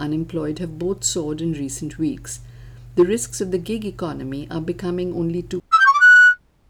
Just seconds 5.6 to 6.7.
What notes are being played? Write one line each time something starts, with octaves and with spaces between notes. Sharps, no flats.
E6
G6
C#6
D6
F#6